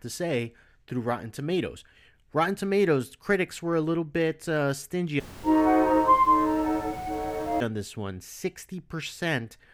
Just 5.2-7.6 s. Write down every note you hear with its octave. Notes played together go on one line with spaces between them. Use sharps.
D#4 F#4 A4 C5 A#5
F#5
A#5
C6
D#4 A4 C#5 C6
A#5
F#5
D#4 A4 C#5
F5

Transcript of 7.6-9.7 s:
on this one. 60%